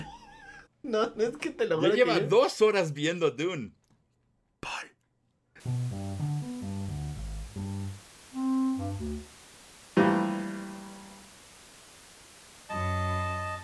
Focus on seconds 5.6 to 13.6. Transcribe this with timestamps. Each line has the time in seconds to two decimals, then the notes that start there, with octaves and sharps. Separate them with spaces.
5.65 B2
5.91 G2
6.19 D3
6.42 B3
6.62 G2
6.88 D2
7.16 G#1
7.56 G2
8.32 C4
8.77 G2
8.97 D2
9.97 G2 A#2 E3 F3 G3 A3
12.69 F#2 D#5 A5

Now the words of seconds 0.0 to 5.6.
No, no es que te lo Ya lleva dos horas viendo Dune. Paul.